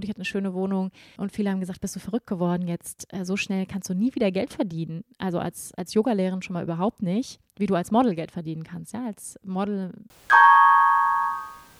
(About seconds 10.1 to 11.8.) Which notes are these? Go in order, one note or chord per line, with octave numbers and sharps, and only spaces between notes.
A5 A#5 C#6 D#6 G6 G#6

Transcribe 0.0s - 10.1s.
Ich hatte eine schöne Wohnung und viele haben gesagt, bist du verrückt geworden jetzt? Äh, so schnell kannst du nie wieder Geld verdienen. Also als, als Yogalehrerin schon mal überhaupt nicht wie du als Model Geld verdienen kannst. Ja, als Model